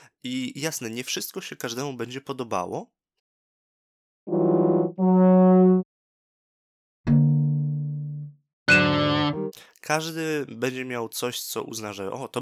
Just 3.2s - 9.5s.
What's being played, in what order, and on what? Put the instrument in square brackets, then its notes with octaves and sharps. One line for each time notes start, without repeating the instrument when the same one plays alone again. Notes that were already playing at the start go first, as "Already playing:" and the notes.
[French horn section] E3 F#3 G3 D#4 F4
F#3
[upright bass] D3 A#3
[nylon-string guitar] E2 G#2 F#3 [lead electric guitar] D3 [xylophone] F#6 D#7 E7
[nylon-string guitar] D#3 G3